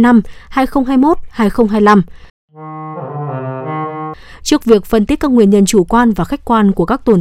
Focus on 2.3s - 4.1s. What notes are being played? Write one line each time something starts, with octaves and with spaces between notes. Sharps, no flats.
D#3
F3
C3
D3
D3
C3
C3
D#3
D#3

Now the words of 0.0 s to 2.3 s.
năm 2021-2025